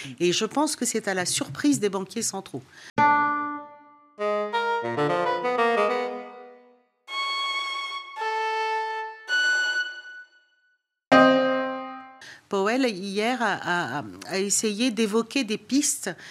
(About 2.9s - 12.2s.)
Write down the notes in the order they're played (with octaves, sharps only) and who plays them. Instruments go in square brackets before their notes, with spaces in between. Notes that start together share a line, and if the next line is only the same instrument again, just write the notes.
[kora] D4
[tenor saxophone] G#3
A#4
A#2
D3
F3
B4
B3
A#3
G#3
B3
[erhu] C#6
A4
F#6
[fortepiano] C4 D#5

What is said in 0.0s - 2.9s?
Et je pense que c'est à la surprise des banquiers centraux.